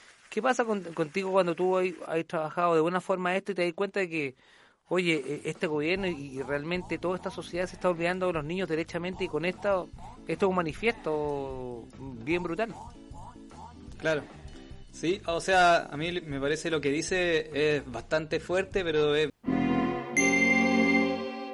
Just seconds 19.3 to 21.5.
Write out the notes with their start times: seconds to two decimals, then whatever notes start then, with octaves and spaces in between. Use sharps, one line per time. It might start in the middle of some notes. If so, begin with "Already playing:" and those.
19.46 F1 C#3 B3 F4
20.17 F#2 A#3 C#4 G4 C5 C7